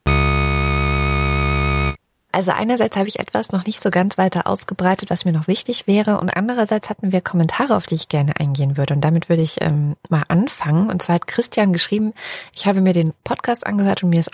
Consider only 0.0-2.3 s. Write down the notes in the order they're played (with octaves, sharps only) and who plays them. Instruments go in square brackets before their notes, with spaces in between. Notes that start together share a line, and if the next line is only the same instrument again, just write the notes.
[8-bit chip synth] C#2 D#6 C#7